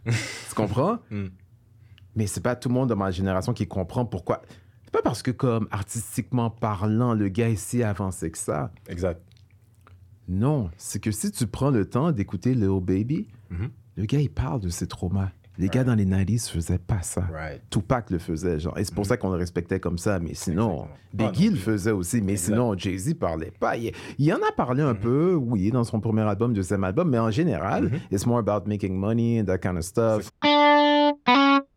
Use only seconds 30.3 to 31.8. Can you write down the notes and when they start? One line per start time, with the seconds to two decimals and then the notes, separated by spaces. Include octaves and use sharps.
30.44 D4
31.28 B3
31.34 C#4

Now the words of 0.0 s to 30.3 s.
tu comprends? Mais c'est pas tout le monde de ma génération qui comprend pourquoi. C'est pas parce que, comme artistiquement parlant, le gars est si avancé que ça. Exact. Non, c'est que si tu prends le temps d'écouter Little Baby, Mhm. le gars, il parle de ses traumas. Les gars dans les 90s faisaient pas ça. Right. Tupac le faisait, genre. Et c'est pour ça qu'on le respectait comme ça. Mais sinon. Biggie Ah, le faisait aussi. Mais Exact. sinon, Jay-Z parlait pas. Il, il en a parlé un peu, oui, dans son premier album, deuxième album. Mais en général, it's more about making money and that kind of stuff.